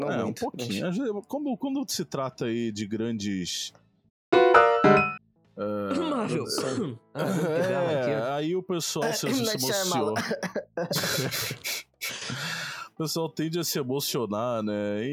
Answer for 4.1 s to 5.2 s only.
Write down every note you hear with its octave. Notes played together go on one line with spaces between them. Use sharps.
F4 F#4 B4
A#4 D5 F5 D#6 E6 F#6
D3 G3 G#3
D#7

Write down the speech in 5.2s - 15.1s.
eh, Marvel. Ah, é, aí o pessoal se, se emociona. o pessoal tende a se emocionar, né?